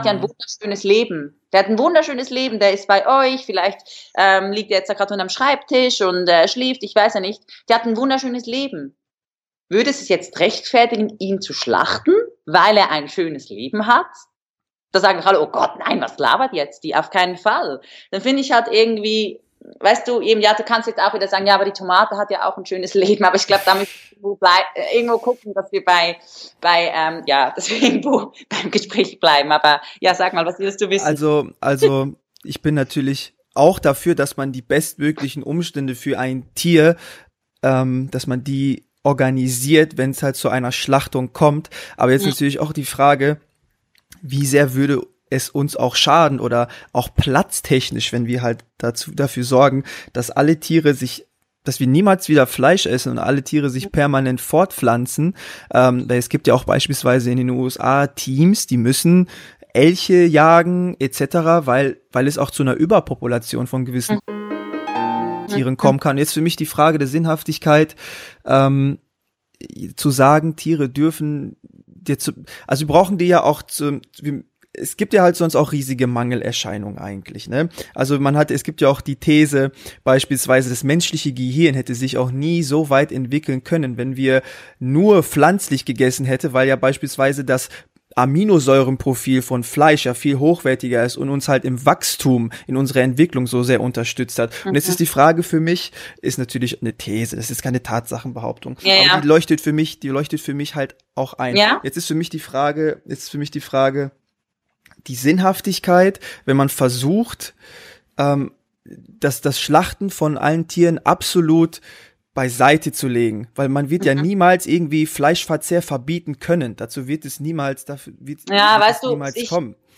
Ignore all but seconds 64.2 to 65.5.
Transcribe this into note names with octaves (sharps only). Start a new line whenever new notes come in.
G#3
D#4
D#4
G#5
A#2 G5 A5
F3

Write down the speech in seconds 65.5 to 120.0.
Tieren kommen kann. Jetzt für mich die Frage der Sinnhaftigkeit ähm, zu sagen, Tiere dürfen jetzt, also wir brauchen die ja auch zu, wir, es gibt ja halt sonst auch riesige Mangelerscheinungen eigentlich, ne? Also man hat, es gibt ja auch die These, beispielsweise das menschliche Gehirn hätte sich auch nie so weit entwickeln können, wenn wir nur pflanzlich gegessen hätte, weil ja beispielsweise das Aminosäurenprofil von Fleisch ja viel hochwertiger ist und uns halt im Wachstum, in unserer Entwicklung so sehr unterstützt hat. Mhm. Und jetzt ist die Frage für mich, ist natürlich eine These, das ist keine Tatsachenbehauptung. Ja, aber ja. die leuchtet für mich, die leuchtet für mich halt auch ein. Ja? Jetzt ist für mich die Frage, jetzt ist für mich die Frage, die Sinnhaftigkeit, wenn man versucht, ähm, dass das Schlachten von allen Tieren absolut beiseite zu legen, weil man wird mhm. ja niemals irgendwie Fleischverzehr verbieten können. Dazu wird es niemals, dafür wird, ja, weißt es niemals du, ich, kommen.